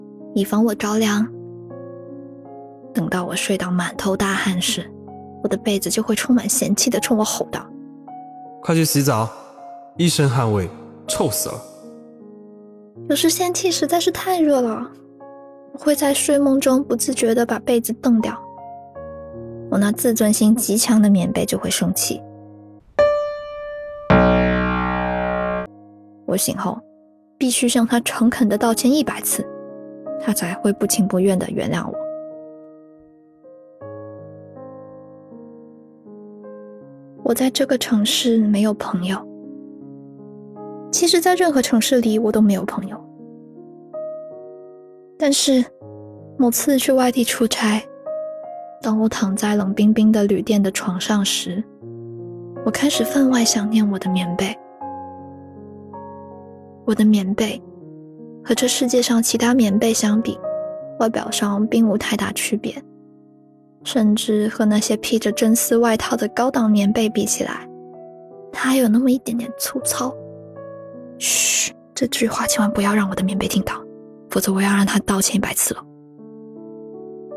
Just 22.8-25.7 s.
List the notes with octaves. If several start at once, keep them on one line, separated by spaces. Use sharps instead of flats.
D5
B1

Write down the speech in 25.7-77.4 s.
我醒后，必须向他诚恳地道歉一百次。他才会不情不愿的原谅我。我在这个城市没有朋友，其实，在任何城市里我都没有朋友。但是，某次去外地出差，当我躺在冷冰冰的旅店的床上时，我开始分外想念我的棉被，我的棉被。和这世界上其他棉被相比，外表上并无太大区别，甚至和那些披着真丝外套的高档棉被比起来，它还有那么一点点粗糙。嘘，这句话千万不要让我的棉被听到，否则我要让他道歉一百次了。